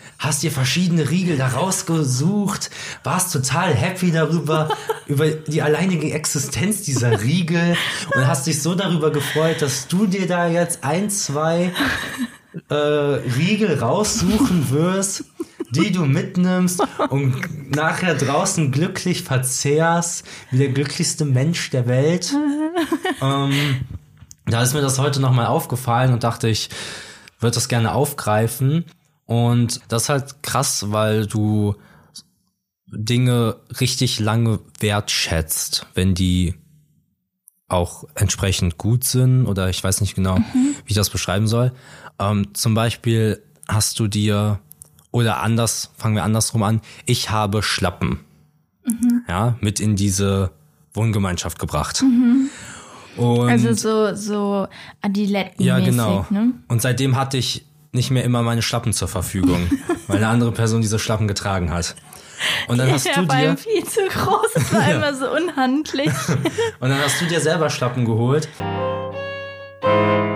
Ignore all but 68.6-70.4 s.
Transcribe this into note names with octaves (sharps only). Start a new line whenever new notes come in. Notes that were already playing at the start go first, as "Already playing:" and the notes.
Already playing: G2 E3 G3 A#3
C5
C#5
G#2 E3 G#3 C5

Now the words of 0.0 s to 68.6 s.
hast dir verschiedene Riegel da rausgesucht, warst total happy darüber, über die alleinige Existenz dieser Riegel und hast dich so darüber gefreut, dass du dir da jetzt ein, zwei äh, Riegel raussuchen wirst, die du mitnimmst und nachher draußen glücklich verzehrst, wie der glücklichste Mensch der Welt. ähm, da ist mir das heute nochmal aufgefallen und dachte ich, würde das gerne aufgreifen. Und das ist halt krass, weil du Dinge richtig lange wertschätzt, wenn die auch entsprechend gut sind oder ich weiß nicht genau, wie ich das beschreiben soll. Ähm, zum Beispiel hast du dir, oder anders, fangen wir andersrum an, ich habe Schlappen ja, mit in diese Wohngemeinschaft gebracht. Und Also so, so Adiletten. ja, genau. Ne? Und seitdem hatte ich nicht mehr immer meine Schlappen zur Verfügung, weil eine andere Person diese Schlappen getragen hat. Und dann hast ja, du war dir viel zu groß. Es war immer so unhandlich. und dann hast du dir selber Schlappen geholt